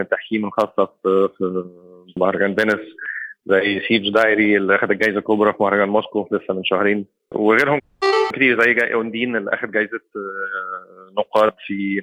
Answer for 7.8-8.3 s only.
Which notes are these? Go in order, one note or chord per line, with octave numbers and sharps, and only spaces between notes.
G4
A4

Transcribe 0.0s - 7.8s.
التحكيم الخاصة في في مهرجان فينيس. زي Siege Diary اللي اخذ الجائزه الكبرى في مهرجان موسكو لسه من شهرين. وغيرهم